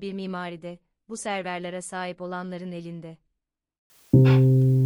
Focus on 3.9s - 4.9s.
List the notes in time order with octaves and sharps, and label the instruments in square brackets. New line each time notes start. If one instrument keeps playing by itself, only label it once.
[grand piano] C3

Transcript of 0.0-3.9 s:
bir mimaride, bu serverlere sahip olanların elinde.